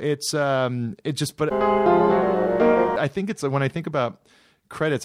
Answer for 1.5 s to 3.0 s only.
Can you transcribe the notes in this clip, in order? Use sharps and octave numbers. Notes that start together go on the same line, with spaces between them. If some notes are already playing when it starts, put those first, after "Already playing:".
Already playing: C3 G#3 G#4
G#3 G#4
F3 F4
C#3
C3 F#3 F#4
A#2
G#2
A#2
D#3 A#3 A#4
F3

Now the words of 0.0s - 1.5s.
it's um it just but